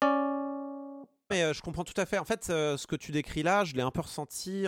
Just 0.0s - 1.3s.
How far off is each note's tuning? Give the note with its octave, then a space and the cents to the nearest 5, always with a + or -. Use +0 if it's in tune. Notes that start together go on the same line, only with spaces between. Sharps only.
C#4 +0 D5 +0